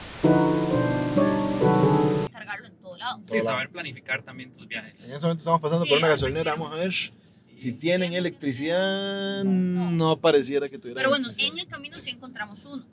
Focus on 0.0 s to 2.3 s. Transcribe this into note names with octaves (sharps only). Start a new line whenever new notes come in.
D3 F3 D#4 E4 F#4 B4
B2 D4 C5
G3 D4 D#4 C#5 D5
C3 D#3 F#3 F#4 A4 B4
D3 D#3 G#4 A4